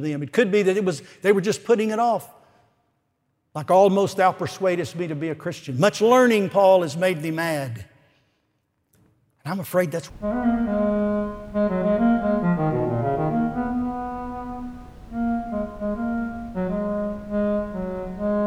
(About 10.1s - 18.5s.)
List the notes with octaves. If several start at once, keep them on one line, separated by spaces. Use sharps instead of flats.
G#3
B3
A#3
A#3
G#3
G#3
F#3
G#3
A#3
G#3
F3
D#3
B2
A#2
C#3
D#3
A#3
B3
B3
A#3
G#3
G#3
A#3
F#3
G#3
G#3
F#3
G#3